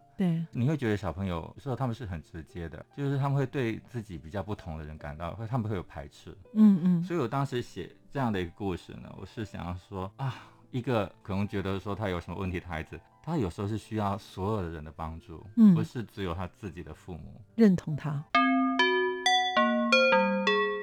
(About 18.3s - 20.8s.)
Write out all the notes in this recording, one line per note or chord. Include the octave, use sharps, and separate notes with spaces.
C4
F#4
F#5
A#3
C5
G3
G#4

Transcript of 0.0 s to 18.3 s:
对，你会觉得小朋友有时候他们是很直接的，就是他们会对自己比较不同的人感到，会他们会有排斥。嗯嗯，所以我当时写这样的一个故事呢，我是想要说啊，一个可能觉得说他有什么问题的孩子。他有时候是需要所有的人的帮助，嗯，不是只有他自己的父母认同他。